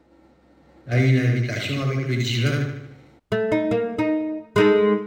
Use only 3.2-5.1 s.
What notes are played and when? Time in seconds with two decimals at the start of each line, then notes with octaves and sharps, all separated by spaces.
3.32 A3
3.52 D#4
3.71 A#3
3.99 D#4
4.56 G#3 D#4 A4